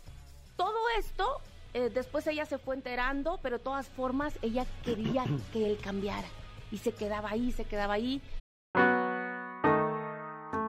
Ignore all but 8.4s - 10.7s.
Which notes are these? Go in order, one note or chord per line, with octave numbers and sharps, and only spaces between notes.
F#3 B3 F#4
D#3 A3 D#4 A4 D#5
A3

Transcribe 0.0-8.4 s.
todo esto, eh, después ella se fue enterando, pero de todas formas ella quería que él cambiara. Y se quedaba ahí, se quedaba ahí.